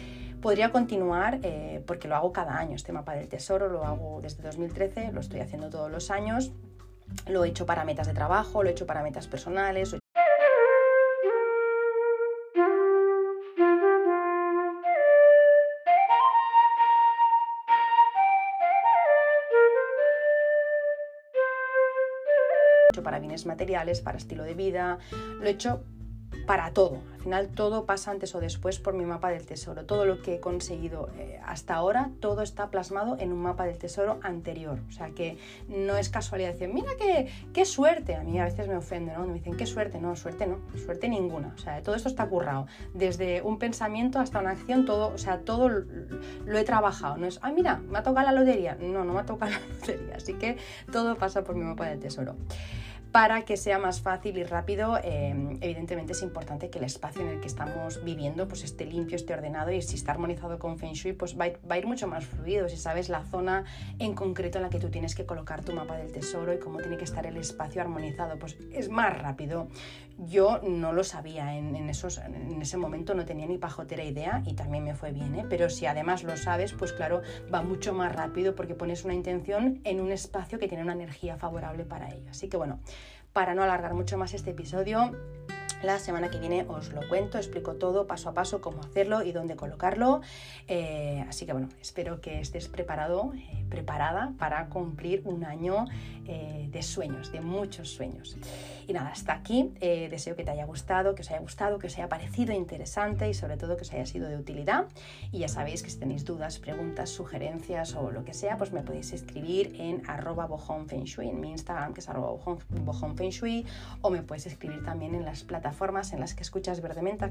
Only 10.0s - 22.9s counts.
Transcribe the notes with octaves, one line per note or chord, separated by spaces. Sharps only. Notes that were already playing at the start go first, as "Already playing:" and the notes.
F5
D5
D5
C5
A#4
C5
G4
A#4
F4
G4
F4
G4
F4
F5
D5
F5
G5
A#5
C6
A#5
A#5
A#5
G5
F5
G5
A#5
F5
D5
A#4
C5
D5
C5
D5
C5
F5
D5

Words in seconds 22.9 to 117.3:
hecho para bienes materiales, para estilo de vida, lo he hecho para todo. Al final todo pasa antes o después por mi mapa del tesoro. Todo lo que he conseguido eh, hasta ahora, todo está plasmado en un mapa del tesoro anterior. O sea que no es casualidad decir, mira qué, qué suerte. A mí a veces me ofende, ¿no? Me dicen, qué suerte. No, suerte no, suerte ninguna. O sea, todo esto está currado. Desde un pensamiento hasta una acción, todo, o sea, todo lo he trabajado. No es, ah, mira, me ha tocado la lotería. No, no me ha tocado la lotería. Así que todo pasa por mi mapa del tesoro para que sea más fácil y rápido, eh, evidentemente es importante que el espacio en el que estamos viviendo pues esté limpio, esté ordenado y si está armonizado con Feng Shui, pues va a, ir, mucho más fluido. Si sabes la zona en concreto en la que tú tienes que colocar tu mapa del tesoro y cómo tiene que estar el espacio armonizado, pues es más rápido. Yo no lo sabía en, esos, en ese momento, no tenía ni pajotera idea y también me fue bien, ¿eh? pero si además lo sabes, pues claro, va mucho más rápido porque pones una intención en un espacio que tiene una energía favorable para ello. Así que bueno, para no alargar mucho más este episodio, la semana que viene os lo cuento, explico todo paso a paso cómo hacerlo y dónde colocarlo. Eh, así que bueno, espero que estés preparado, eh, preparada para cumplir un año eh, de sueños, de muchos sueños. Y nada, hasta aquí. deseo que te haya gustado, que os haya gustado, que os haya parecido interesante y sobre todo que os haya sido de utilidad. Y ya sabéis que si tenéis dudas, preguntas, sugerencias o lo que sea, pues me podéis escribir en arroba en mi Instagram que es arroba o me puedes escribir también en las plataformas formas en las que escuchas Verde Menta,